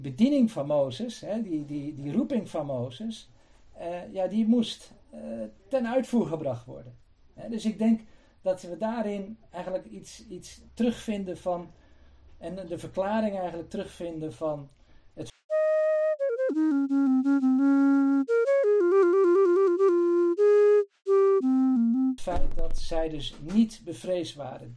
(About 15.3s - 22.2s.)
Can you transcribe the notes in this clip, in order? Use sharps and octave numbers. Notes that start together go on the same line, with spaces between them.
D#5
C#5
A#4
C5
C#4
D#4
C#4
C#4
C4
C#4
C4
C#4
A#4
C#5
G#4
F4
G4
F4
G4
F4
G4
F4
G4
F4
G4
F4
G#4
G4
C4
A#3
C4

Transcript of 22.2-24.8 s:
feit dat zij dus niet bevreesd waren.